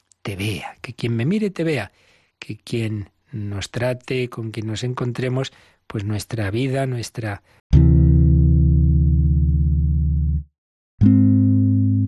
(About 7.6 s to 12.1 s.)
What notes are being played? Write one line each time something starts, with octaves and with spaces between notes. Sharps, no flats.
D2 C3 E3
G#2 G#3 C4